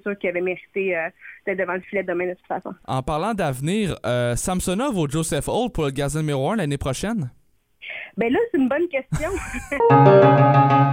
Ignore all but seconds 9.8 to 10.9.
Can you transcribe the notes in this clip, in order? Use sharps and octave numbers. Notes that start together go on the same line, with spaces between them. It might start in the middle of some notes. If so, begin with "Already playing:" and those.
Already playing: A#4
C#3
G3
C#3
C#3
C#3
C#3